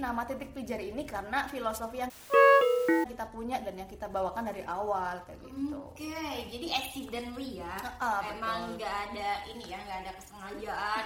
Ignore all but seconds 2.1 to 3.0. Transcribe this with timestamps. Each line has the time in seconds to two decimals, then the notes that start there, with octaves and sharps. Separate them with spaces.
2.33 A#4 C#5
2.61 B4
2.89 E4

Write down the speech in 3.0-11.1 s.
kita punya dan yang kita bawakan dari awal kayak gitu Oke, jadi accidentally ya. Ah, Emang betul. nggak ada ini ya, nggak ada kesengajaan